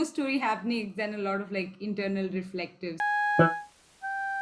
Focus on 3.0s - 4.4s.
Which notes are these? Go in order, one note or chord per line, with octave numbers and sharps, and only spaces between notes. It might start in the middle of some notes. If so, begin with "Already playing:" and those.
Already playing: G#5
E3
G5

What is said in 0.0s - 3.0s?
story happening then a lot of like internal reflective